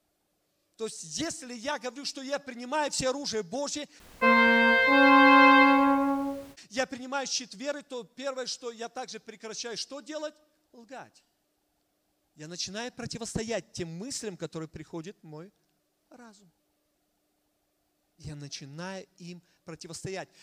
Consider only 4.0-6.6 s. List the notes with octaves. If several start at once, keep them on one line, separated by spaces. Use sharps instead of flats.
A#3 C5
C#4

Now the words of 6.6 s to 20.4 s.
я принимаю щит веры, то первое, что я также прекращаю что делать? лгать. Я начинаю противостоять тем мыслям, которые приходят в мой разум. Я начинаю им противостоять.